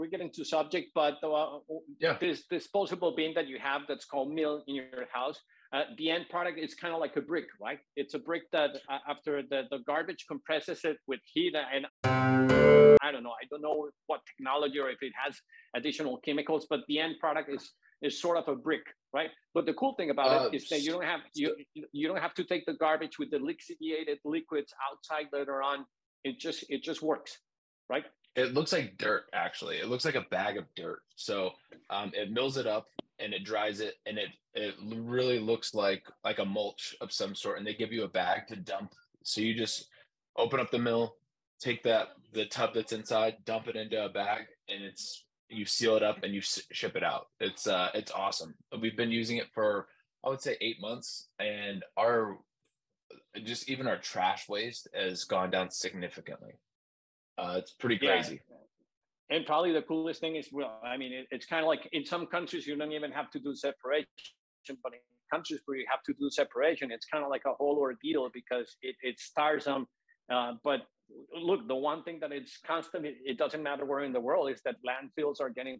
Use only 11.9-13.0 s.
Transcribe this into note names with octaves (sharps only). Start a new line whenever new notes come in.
C3
D2 D3